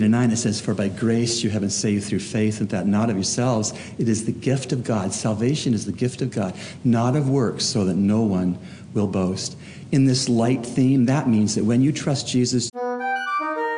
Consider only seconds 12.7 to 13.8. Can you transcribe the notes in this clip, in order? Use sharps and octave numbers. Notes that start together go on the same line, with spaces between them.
B3
G5
F#6
D6
D#4
A#4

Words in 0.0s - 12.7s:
and 9, it says, For by grace you have been saved through faith, and that not of yourselves. It is the gift of God. Salvation is the gift of God, not of works, so that no one will boast. In this light theme, that means that when you trust Jesus